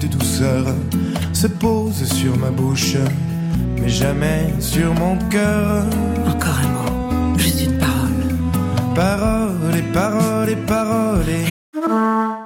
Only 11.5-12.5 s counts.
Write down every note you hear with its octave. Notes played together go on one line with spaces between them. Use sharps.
D#4
E4
A3